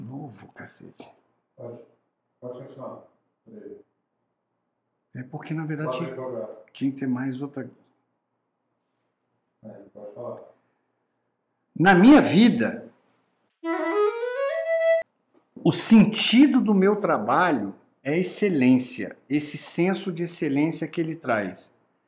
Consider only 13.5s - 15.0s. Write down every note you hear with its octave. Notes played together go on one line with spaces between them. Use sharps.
E4
F#4
D#4
E4
G#4
A#4
B4
C#5
E5
E5
E5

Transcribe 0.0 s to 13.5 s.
novo, cacete. Pode, pode continuar. É porque, na verdade, tinha, tinha que ter mais outra. É. Na minha vida,